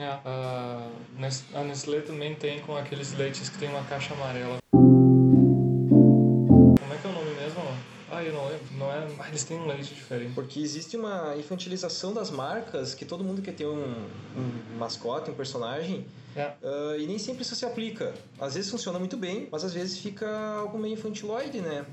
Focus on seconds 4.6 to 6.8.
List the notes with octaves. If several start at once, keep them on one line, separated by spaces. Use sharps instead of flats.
C2 C3 F3 C4 G4
C3 G3 F4
C3 A3 D4 F4
F2 C3 A3 C4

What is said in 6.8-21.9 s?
Como é que é o nome mesmo? Ah, eu não lembro. Não é... Ah, eles têm um leite diferente. Porque existe uma infantilização das marcas que todo mundo quer ter um, um mascote, um personagem, É. ah, e nem sempre isso se aplica. Às vezes funciona muito bem, mas às vezes fica algo meio infantiloide, né?